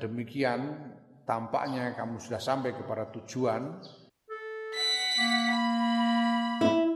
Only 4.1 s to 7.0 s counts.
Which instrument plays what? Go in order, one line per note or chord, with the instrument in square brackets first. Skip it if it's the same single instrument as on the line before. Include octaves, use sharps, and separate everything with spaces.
[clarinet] A4
[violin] F#5 B6
[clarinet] A#3
[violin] B5
[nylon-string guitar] E4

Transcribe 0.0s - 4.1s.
demikian tampaknya kamu sudah sampai kepada tujuan